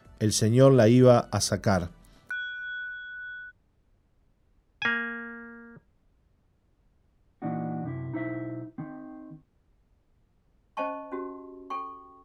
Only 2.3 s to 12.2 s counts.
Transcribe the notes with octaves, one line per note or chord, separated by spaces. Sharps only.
F#6
A#3 G#5
A#2 D#3 E3 D4 D#4 F#4
F#2 C3 E4
B1 D#4 E4 C5 E5
D#3 C4
C#4 C5 D#5 G5 A5 C#6
C#4 F#4 G4
A4 G5 C#6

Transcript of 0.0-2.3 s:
el Señor la iba a sacar.